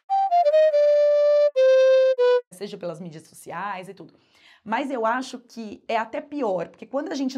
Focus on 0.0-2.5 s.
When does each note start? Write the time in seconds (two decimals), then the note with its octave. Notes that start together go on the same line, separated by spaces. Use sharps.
0.10 G5
0.30 F5
0.44 D5
0.52 D#5
0.72 D5
1.56 C5
2.18 B4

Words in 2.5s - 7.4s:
Seja pelas mídias sociais e tudo. Mas eu acho que é até pior, porque quando a gente